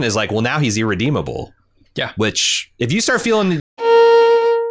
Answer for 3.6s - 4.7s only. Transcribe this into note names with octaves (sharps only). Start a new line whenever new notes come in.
A#4